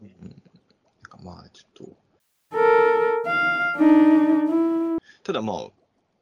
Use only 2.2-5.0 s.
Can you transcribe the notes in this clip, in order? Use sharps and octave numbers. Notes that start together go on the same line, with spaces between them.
A4 A#4
F5
D4 D#4
E4